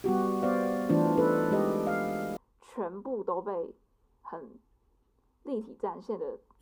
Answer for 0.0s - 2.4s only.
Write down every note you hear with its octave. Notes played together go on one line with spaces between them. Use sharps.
G3 B3 F#4 G4
B3 C5 D5 F5
E3 A3 D4 F4 C5
D#4 A4 B4
G#3 G4 D#5
F5